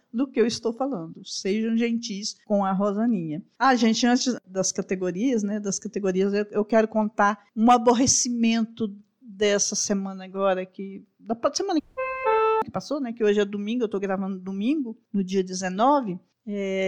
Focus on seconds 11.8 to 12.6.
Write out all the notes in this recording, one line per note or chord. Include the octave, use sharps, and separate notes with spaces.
C5
A4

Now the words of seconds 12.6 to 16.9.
que passou, né? Que hoje é domingo, eu estou gravando domingo, no dia 19. É,